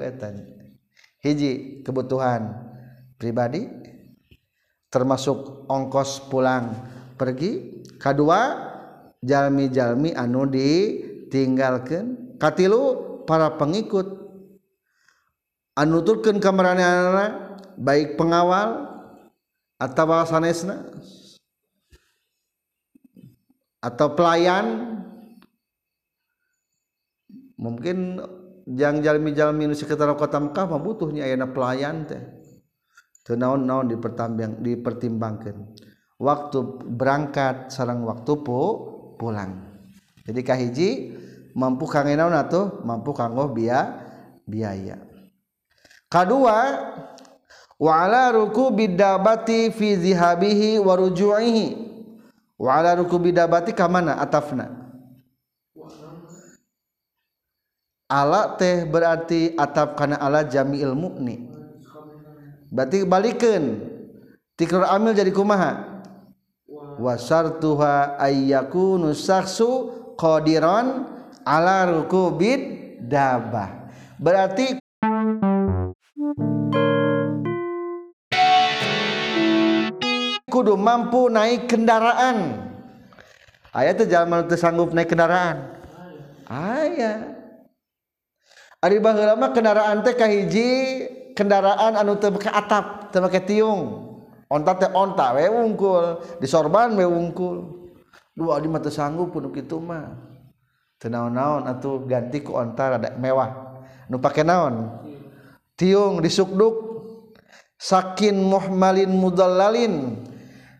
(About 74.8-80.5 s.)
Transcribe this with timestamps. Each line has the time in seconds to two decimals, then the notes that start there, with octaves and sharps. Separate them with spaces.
75.03 A3
75.42 G3
75.68 F#2
76.17 D4
76.38 A#2 D#3 A3 D4
76.73 A#4 C#5 C6
77.45 F4
78.32 A3 F#4 F#5
78.80 D#3 E3 F#3 G#3
79.35 E4
80.02 B3 G#4